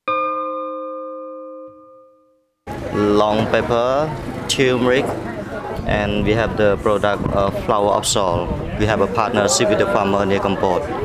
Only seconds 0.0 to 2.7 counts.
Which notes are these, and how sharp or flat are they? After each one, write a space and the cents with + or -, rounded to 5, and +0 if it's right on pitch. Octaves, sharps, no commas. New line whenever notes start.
D#4 +0 C5 +0 D#6 -45